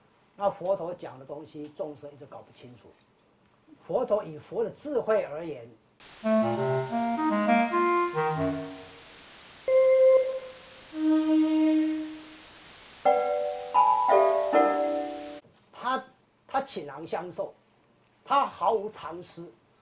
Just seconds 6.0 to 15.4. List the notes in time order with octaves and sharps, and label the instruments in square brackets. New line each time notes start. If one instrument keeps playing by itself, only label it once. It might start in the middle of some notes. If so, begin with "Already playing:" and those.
[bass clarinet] A3
A#2
C3
A#3
D#4
G#3
A#3
F4
D#3
F#2
[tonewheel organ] C5
[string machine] D#4
[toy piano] B4 D5 F#5 G5
G#5 A5 B5
G4 A4 D5 E5 F5 G5
D4 E4 A4 A#4 D5 F#5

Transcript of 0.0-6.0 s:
那佛陀讲的东西，众生一直搞不清楚。佛陀以佛的智慧而言，